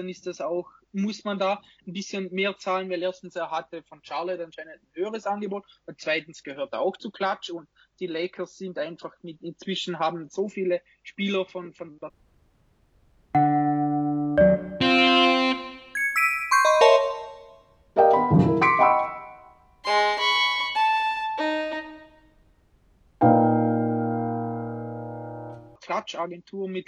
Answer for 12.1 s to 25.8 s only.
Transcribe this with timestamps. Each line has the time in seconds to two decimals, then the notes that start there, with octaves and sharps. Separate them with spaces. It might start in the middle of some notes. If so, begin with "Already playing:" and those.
13.35 D3 F#5
14.38 D#2 F#3 D5
14.81 C4 F4
15.95 G#6 C#7
16.16 E6 B6 D7 D#7
16.51 C6 C#6 G6 C7
16.65 D#5 B5 C#6
16.81 A#4 C#5 D#5 E5 A5 C6
17.96 G4 A#4 D5 D#5 F5 G5
18.13 B3 B5
18.30 D#1 C#2 F#2
18.42 E4 A#4
18.61 C6 D6 B6 C#7 D7
18.79 D#5 F#5 G5 B5 C#6 E6
19.84 G#3 C6
20.19 B5 C#6
20.75 A5
21.38 D#4
23.21 A#2 D#4 B4 F5 G5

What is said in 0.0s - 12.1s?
dann ist das auch, muss man da ein bisschen mehr zahlen, weil erstens er hatte von Charlotte anscheinend ein höheres Angebot und zweitens gehört er auch zu Klatsch und die Lakers sind einfach mit, inzwischen haben so viele Spieler von, von der